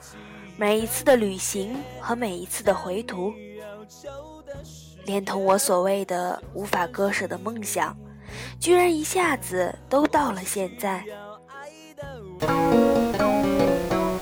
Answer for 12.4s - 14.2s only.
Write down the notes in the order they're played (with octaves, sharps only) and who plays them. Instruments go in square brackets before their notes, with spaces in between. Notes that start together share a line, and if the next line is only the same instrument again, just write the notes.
[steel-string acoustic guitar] D#3
[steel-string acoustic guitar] E3 [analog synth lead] C#4
[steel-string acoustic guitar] A#3
A#3
G3
[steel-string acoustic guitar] G#3 [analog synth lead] C#4
[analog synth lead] C4
C#4
[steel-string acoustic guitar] G3
E3
F3
[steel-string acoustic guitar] F#3 [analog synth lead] E4